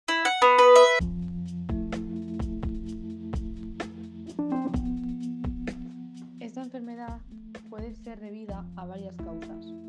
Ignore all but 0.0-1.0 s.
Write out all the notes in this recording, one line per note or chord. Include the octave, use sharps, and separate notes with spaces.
E4
F#5
B3
B4
E5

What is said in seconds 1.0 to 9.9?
A varias causas.